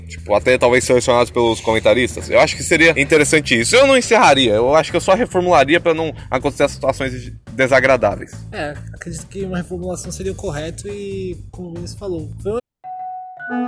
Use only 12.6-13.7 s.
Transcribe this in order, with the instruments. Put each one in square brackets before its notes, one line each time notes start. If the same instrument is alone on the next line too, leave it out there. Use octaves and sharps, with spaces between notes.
[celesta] F#5
F#5
F5 F#6
[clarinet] B3 [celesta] A4 B4 G#5